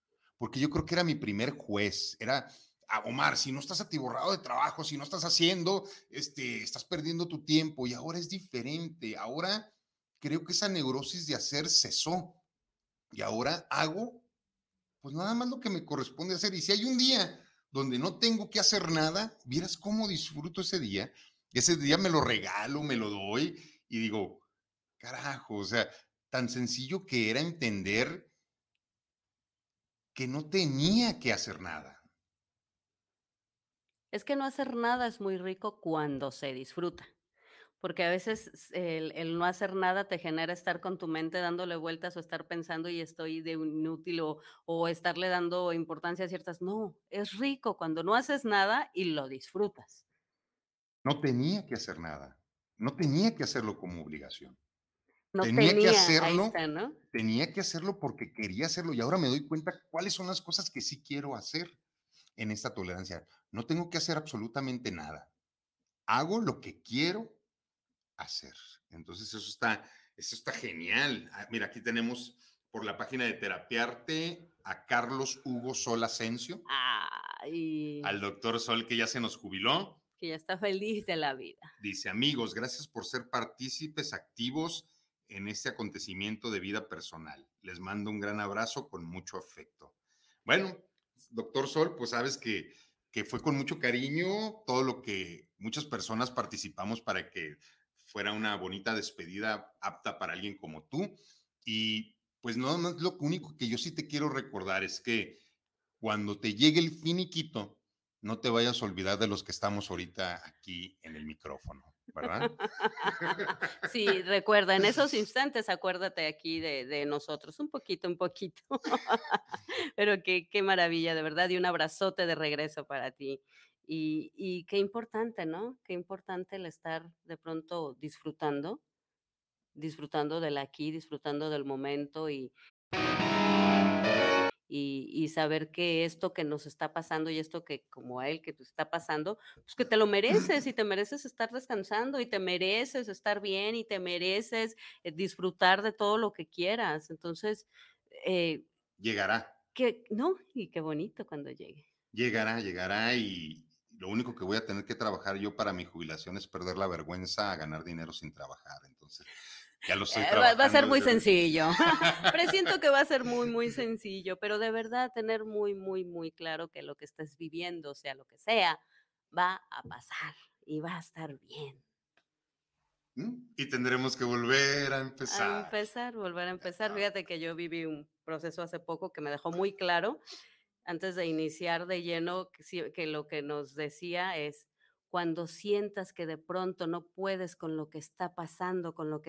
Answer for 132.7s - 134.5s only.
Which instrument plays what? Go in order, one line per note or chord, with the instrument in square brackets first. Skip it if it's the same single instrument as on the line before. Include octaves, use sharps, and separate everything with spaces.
[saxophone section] E2 [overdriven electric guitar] F#3 D#4
[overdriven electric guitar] G2 A#5 [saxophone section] G#3 E4
[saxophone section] A2 [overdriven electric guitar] D5 D#5
[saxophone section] C#4 A#4 [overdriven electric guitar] F#4